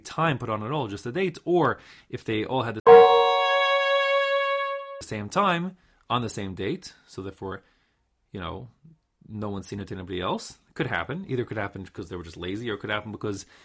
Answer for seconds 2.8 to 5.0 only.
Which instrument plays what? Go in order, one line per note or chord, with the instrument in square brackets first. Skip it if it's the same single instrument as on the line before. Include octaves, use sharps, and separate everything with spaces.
[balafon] A#4 [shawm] C#5 [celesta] F#5 A#5 C6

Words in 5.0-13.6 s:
same time on the same date, so therefore, you know, no one's seen it to anybody else. It could happen. Either could happen because they were just lazy, or it could happen because